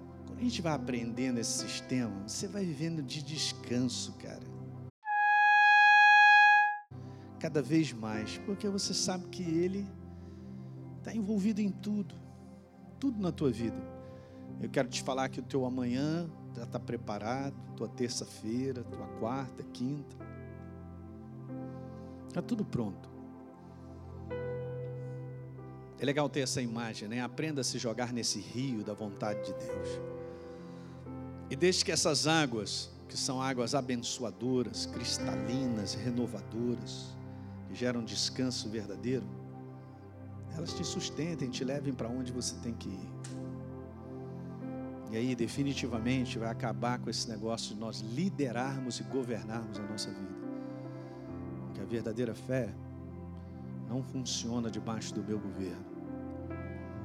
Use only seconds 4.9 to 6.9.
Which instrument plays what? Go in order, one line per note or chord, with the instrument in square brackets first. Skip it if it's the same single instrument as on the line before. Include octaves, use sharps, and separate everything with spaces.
[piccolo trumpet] G#5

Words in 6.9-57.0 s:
Cada vez mais, porque você sabe que ele está envolvido em tudo, tudo na tua vida. Eu quero te falar que o teu amanhã já está preparado, tua terça-feira, tua quarta, quinta. Está tudo pronto. É legal ter essa imagem, né? Aprenda a se jogar nesse rio da vontade de Deus. E deixe que essas águas, que são águas abençoadoras, cristalinas, renovadoras, que geram descanso verdadeiro, elas te sustentem, te levem para onde você tem que ir. E aí, definitivamente, vai acabar com esse negócio de nós liderarmos e governarmos a nossa vida. Porque a verdadeira fé não funciona debaixo do meu governo.